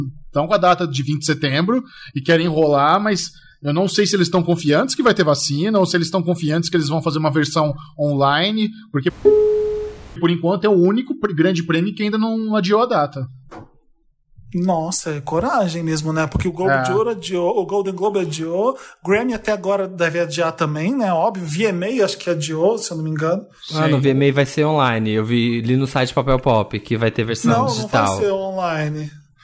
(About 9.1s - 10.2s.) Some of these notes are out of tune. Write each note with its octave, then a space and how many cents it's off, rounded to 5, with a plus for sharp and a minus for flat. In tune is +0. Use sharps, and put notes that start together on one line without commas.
G#4 +35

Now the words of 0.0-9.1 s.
estão com a data de 20 de setembro e querem enrolar, mas eu não sei se eles estão confiantes que vai ter vacina ou se eles estão confiantes que eles vão fazer uma versão online, porque